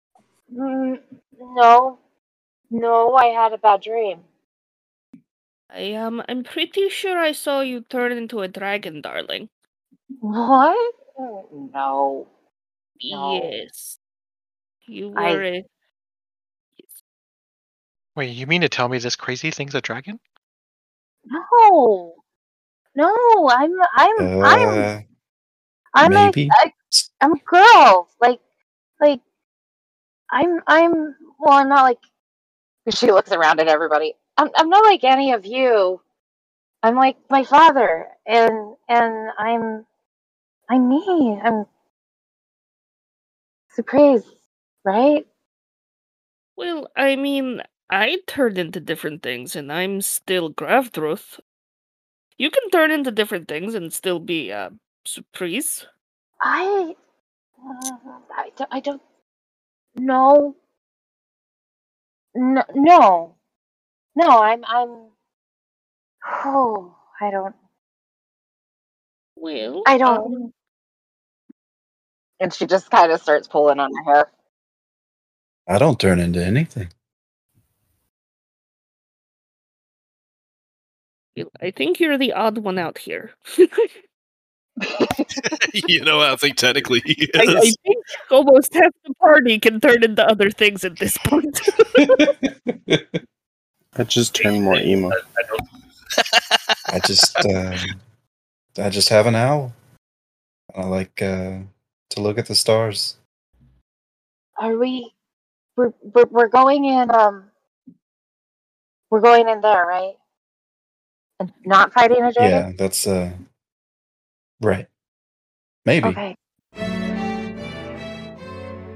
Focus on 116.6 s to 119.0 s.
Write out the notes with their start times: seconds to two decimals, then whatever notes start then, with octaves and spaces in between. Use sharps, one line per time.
116.75 A1 G2 F#3 A3 E5
117.16 G4
117.56 E2 C3 E3 A3 D5
117.97 E5
118.37 F#2 F#3 A3 C5